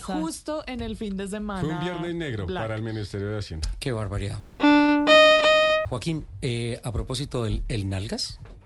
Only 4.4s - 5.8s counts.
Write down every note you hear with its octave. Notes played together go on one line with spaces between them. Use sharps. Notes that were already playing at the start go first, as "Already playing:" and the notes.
D4
D#5
D#5